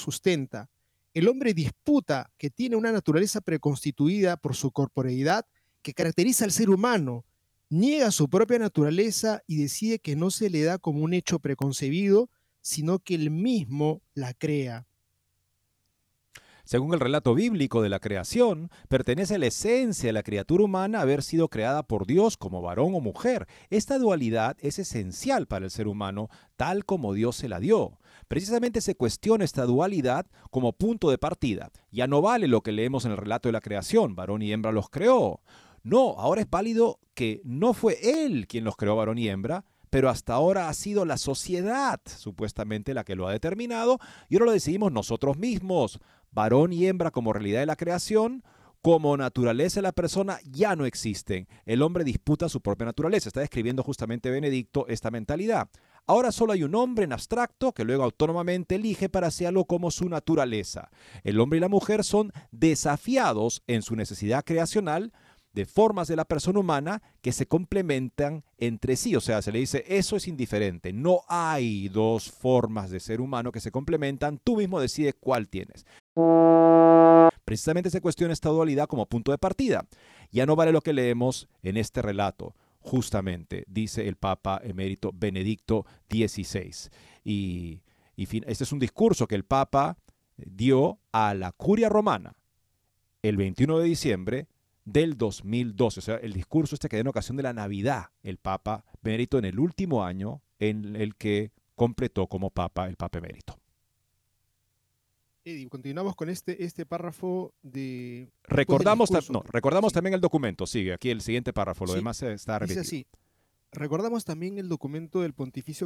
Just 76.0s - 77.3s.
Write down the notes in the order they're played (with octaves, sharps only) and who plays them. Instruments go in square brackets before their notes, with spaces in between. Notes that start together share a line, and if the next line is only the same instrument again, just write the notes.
[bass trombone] E3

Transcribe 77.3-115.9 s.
Precisamente se cuestiona esta dualidad como punto de partida. Ya no vale lo que leemos en este relato. Justamente, dice el Papa emérito Benedicto XVI. Y, y este es un discurso que el Papa dio a la curia romana el 21 de diciembre del 2012. O sea, el discurso este que da en ocasión de la Navidad el Papa Benedicto en el último año en el que completó como Papa el Papa Emérito. Eddie, continuamos con este, este párrafo de... Recordamos, no, recordamos también el documento, sigue aquí el siguiente párrafo, lo demás está repetido. Dice así, Recordamos también el documento del Pontificio